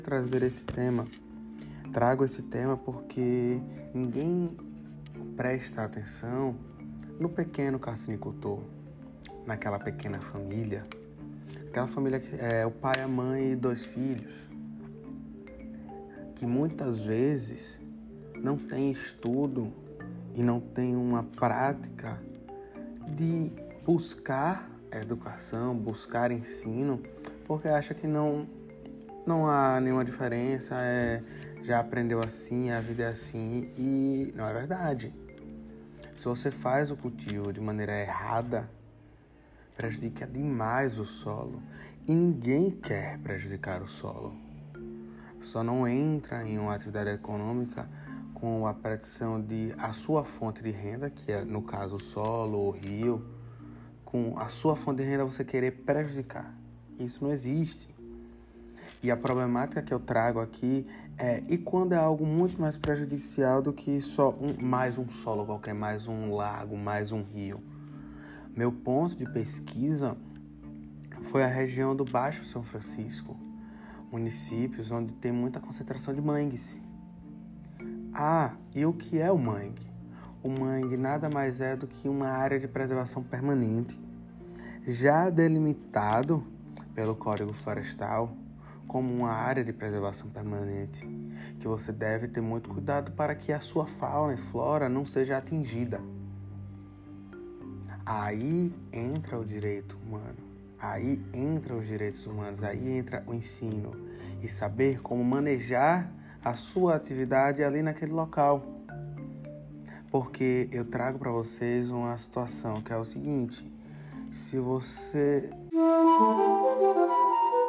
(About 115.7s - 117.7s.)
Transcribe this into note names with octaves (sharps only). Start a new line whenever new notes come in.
E4
B5
A3
G4
C5
G4
F4
B5
A#5
B4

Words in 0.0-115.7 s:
trazer esse tema? Trago esse tema porque ninguém presta atenção no pequeno carcinicultor, naquela pequena família, aquela família que é o pai, a mãe e dois filhos, que muitas vezes não tem estudo e não tem uma prática de buscar educação, buscar ensino, porque acha que não não há nenhuma diferença, é, já aprendeu assim, a vida é assim e não é verdade. Se você faz o cultivo de maneira errada, prejudica demais o solo e ninguém quer prejudicar o solo. A pessoa não entra em uma atividade econômica com a predição de a sua fonte de renda, que é no caso o solo ou rio, com a sua fonte de renda você querer prejudicar. Isso não existe. E a problemática que eu trago aqui é e quando é algo muito mais prejudicial do que só um, mais um solo qualquer, mais um lago, mais um rio. Meu ponto de pesquisa foi a região do Baixo São Francisco, municípios onde tem muita concentração de mangues. Ah, e o que é o mangue? O mangue nada mais é do que uma área de preservação permanente, já delimitado pelo Código Florestal como uma área de preservação permanente, que você deve ter muito cuidado para que a sua fauna e flora não seja atingida. Aí entra o direito humano. Aí entra os direitos humanos, aí entra o ensino e saber como manejar a sua atividade ali naquele local. Porque eu trago para vocês uma situação que é o seguinte: se você